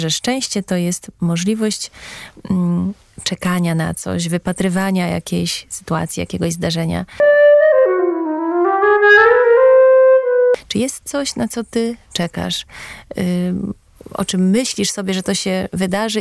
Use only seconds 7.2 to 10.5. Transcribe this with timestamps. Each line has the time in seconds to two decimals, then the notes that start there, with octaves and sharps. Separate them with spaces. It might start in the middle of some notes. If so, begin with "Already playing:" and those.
Already playing: D5
7.60 D#5
7.72 C5
7.86 F#4
7.99 F4
8.12 E4
8.25 D#4
8.39 E4
8.51 F4
8.65 G4
8.82 G#4
9.00 G#4
9.17 A4
9.25 A#4
9.31 B4
9.44 A#4
9.57 C5
10.23 B4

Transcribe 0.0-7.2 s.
że szczęście to jest możliwość mm, czekania na coś, wypatrywania jakiejś sytuacji, jakiegoś zdarzenia.